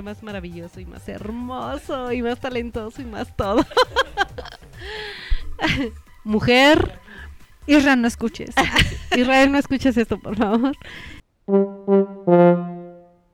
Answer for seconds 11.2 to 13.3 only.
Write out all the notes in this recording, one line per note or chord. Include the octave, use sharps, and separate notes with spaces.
G3
G3
F3